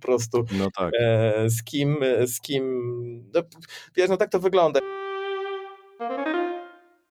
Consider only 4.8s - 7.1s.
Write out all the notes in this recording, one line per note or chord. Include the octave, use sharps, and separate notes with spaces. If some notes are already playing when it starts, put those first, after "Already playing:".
Already playing: G4
A#3
C4
C#4
D#4
F4